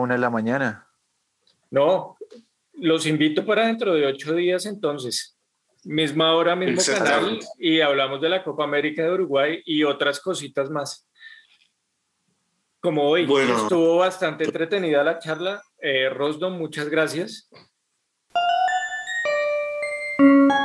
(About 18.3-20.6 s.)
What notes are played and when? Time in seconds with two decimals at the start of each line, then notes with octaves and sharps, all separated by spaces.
18.36 F5
18.49 F#5
18.68 A6
19.07 A#6
19.25 D5
19.83 C7
20.19 C#4
20.50 G#5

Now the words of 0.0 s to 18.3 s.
una de la mañana. No, los invito para dentro de ocho días entonces. Misma hora, mismo canal y hablamos de la Copa América de Uruguay y otras cositas más. Como hoy estuvo bastante entretenida la charla, eh, Rosdom, muchas gracias.